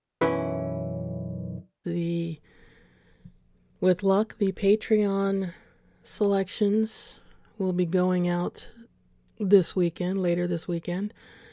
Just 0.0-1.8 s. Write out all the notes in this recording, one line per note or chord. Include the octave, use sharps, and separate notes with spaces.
B1 F#2 E3 C#4 E4 B4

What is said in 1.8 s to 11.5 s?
The with luck, the Patreon selections will be going out this weekend, later this weekend,